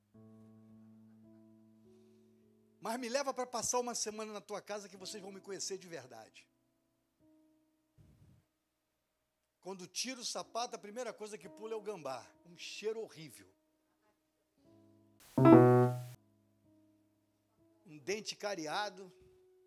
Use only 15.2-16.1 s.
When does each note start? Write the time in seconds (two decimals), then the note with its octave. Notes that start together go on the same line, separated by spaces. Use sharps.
15.38 C3
15.45 E4
15.52 B2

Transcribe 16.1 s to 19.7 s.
Um dente cariado.